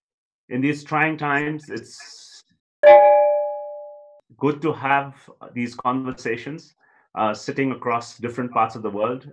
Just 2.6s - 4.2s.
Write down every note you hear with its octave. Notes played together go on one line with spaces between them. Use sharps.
D5 G#5